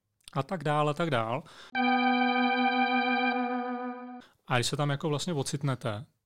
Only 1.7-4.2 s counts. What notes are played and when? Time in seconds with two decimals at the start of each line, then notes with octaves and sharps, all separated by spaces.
1.75 B3 G5